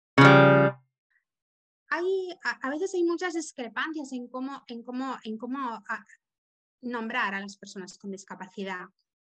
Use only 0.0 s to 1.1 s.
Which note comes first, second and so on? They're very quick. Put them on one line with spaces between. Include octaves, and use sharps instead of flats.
C#3 F3 G3